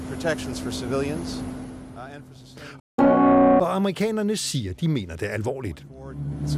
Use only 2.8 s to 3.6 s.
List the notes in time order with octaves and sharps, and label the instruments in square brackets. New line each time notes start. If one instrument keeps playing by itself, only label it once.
[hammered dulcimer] B2 F#3 C#4